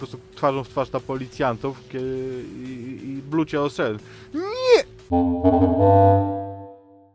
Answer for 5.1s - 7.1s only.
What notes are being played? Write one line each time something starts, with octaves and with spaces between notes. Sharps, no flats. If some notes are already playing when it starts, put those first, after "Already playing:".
F2
F#2
F2
F#2
G2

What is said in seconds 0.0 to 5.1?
prostu twarzą w twarz na policjantów i, i Blue cię ostrzegł. Nie!